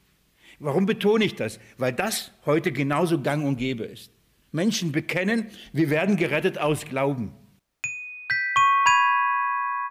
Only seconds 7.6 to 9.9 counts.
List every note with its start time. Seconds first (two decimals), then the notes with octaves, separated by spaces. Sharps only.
7.84 D#7
8.30 G6 B6
8.56 C#6 D#7
8.86 B5 G#6 D#7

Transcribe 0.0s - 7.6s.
Warum betone ich das? Weil das heute genauso gang und gäbe ist. Menschen bekennen, wir werden gerettet aus Glauben.